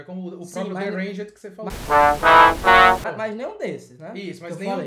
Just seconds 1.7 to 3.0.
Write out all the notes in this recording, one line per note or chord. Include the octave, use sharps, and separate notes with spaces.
D3
F2 E3 A3 D#4 E4 B4
A#2 F#3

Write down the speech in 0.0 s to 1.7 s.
Como o Sim, próprio mas- The Ranged que você falou.